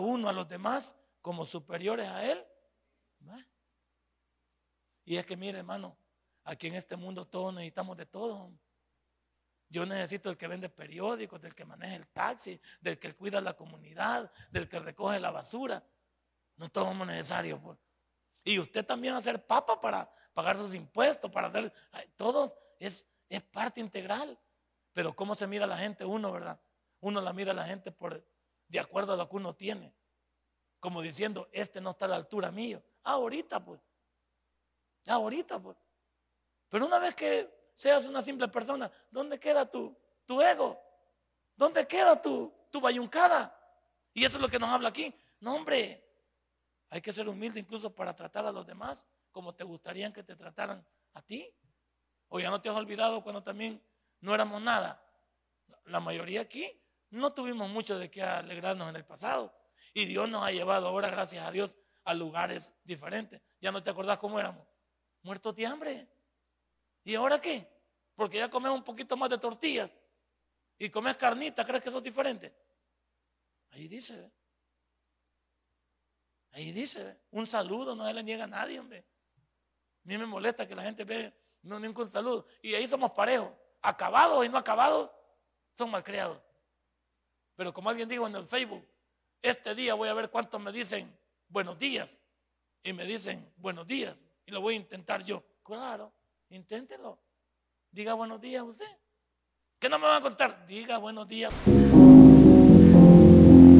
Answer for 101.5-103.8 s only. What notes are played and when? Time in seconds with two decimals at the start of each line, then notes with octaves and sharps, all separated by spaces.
101.66 C#2
101.91 C3 D#3 F#3
102.17 C#2
102.42 C3 D#3 F#3
102.68 F1
102.94 F2 C3 D#3
103.19 F1
103.44 F2 C3 D#3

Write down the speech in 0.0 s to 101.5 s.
uno a los demás como superiores a él. Y es que mire, hermano, aquí en este mundo todos necesitamos de todo. Yo necesito el que vende periódicos, del que maneja el taxi, del que cuida la comunidad, del que recoge la basura. No todos somos necesarios. Pues. Y usted también va a ser papa para pagar sus impuestos, para hacer... Todo es, es parte integral. Pero ¿cómo se mira la gente uno, verdad? Uno la mira a la gente por, de acuerdo a lo que uno tiene. Como diciendo, este no está a la altura mío. Ah, ahorita pues. Ah, ahorita pues. Pero una vez que seas una simple persona, ¿dónde queda tu, tu ego? ¿Dónde queda tu, tu bayuncada? Y eso es lo que nos habla aquí. No, hombre, hay que ser humilde incluso para tratar a los demás como te gustaría que te trataran a ti. O ya no te has olvidado cuando también no éramos nada. La mayoría aquí no tuvimos mucho de qué alegrarnos en el pasado. Y Dios nos ha llevado ahora, gracias a Dios, a lugares diferentes. Ya no te acordás cómo éramos. Muertos de hambre. ¿Y ahora qué? Porque ya comes un poquito más de tortillas y comes carnita, ¿crees que eso es diferente? Ahí dice, Ahí dice, un saludo no se le niega a nadie, hombre. A mí me molesta que la gente ve no ningún saludo. Y ahí somos parejos. Acabados y no acabados son malcriados. Pero como alguien dijo en el Facebook, este día voy a ver cuántos me dicen buenos días y me dicen buenos días y lo voy a intentar yo. Claro, inténtelo. Diga buenos días usted. ¿Qué no me va a contar? Diga buenos días